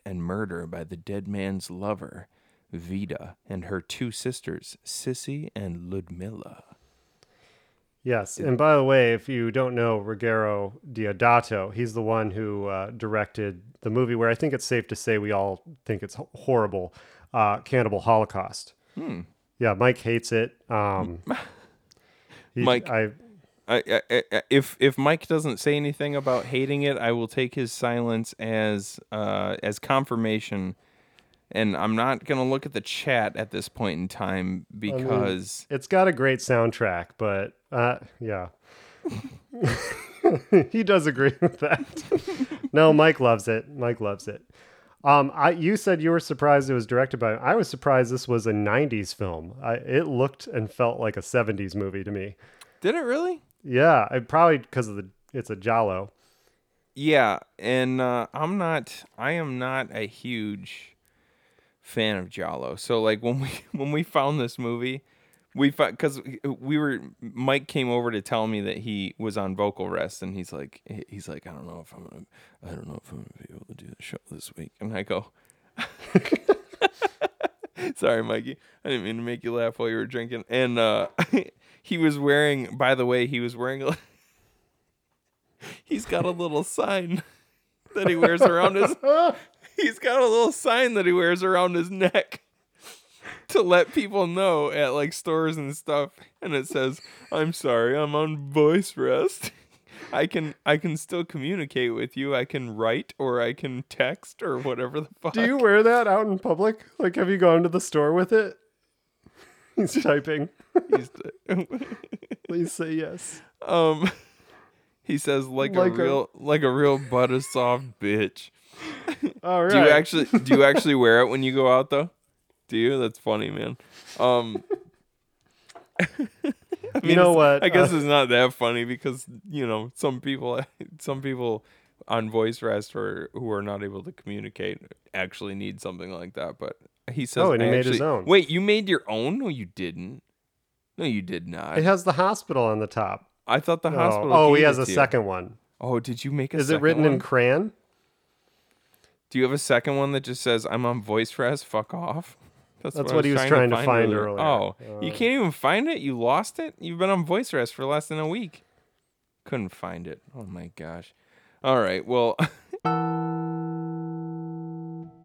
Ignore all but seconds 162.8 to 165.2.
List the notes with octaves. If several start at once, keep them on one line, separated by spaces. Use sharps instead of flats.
E3 E4 A#4 F#5 A5 E6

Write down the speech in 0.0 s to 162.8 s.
and murder by the dead man's lover, Vida, and her two sisters, Sissy and Ludmilla. Yes. And by the way, if you don't know Ruggero Deodato, he's the one who uh, directed the movie where I think it's safe to say we all think it's horrible uh, Cannibal Holocaust. Hmm. Yeah, Mike hates it. Um, he- Mike- I, I, I, if if Mike doesn't say anything about hating it, I will take his silence as uh, as confirmation. And I'm not gonna look at the chat at this point in time I mean, because it's got a great soundtrack, but uh, yeah. he does agree with that. no, Mike loves it. Mike loves it. Um, I you said you were surprised it was directed by. I was surprised this was a '90s film. I, it looked and felt like a '70s movie to me. did it really? Yeah, I probably because of the it's a giallo. Yeah, and uh, I'm not. I am not a huge fan of giallo. So like when we when we found this movie, we because we were Mike came over to tell me that he was on vocal rest, and he's like he's like I don't know if I'm gonna I don't know if I'm gonna be able to do the show this week, and I go. Sorry, Mikey. I didn't mean to make you laugh while you were drinking. And uh, he was wearing, by the way, he was wearing a, he's got a little sign that he wears around his he's got a little sign that he wears around his neck to let people know at like stores and stuff and it says i'm sorry i'm on voice rest i can i can still communicate with you i can write or i can text or whatever the fuck Do you wear that out in public? Like, have you gone to the store with it? He's typing. He's- Please say yes. um he says like, Like a a- real like a real butter soft bitch All right. Do you actually do you actually wear it when you go out though? Do you? That's funny, man. Um I You know what? I guess Uh, it's not that funny because you know some people, some people on voice rest or who are not able to communicate actually need something like that. But he says, Oh, and he made his own. Wait, you made your own? No, you didn't. No, you did not. It has the hospital on the top. I thought the Oh, hospital. Oh, he has a to you. second one. Oh, did you make a? Is it written one? in crayon? Do you have a second one that just says "I'm on voice rest"? Fuck off. That's I what he was trying to find earlier. Oh, Uh, you can't even find it. You lost it. You've been on voice rest for less than a week. Couldn't find it. Oh my gosh. All right. Well.